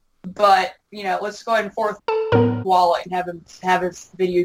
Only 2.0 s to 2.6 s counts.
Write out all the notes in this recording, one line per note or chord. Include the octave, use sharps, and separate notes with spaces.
A4 A5
A2 F#3 B3 A#4 A#5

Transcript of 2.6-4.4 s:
wall it and have him have his video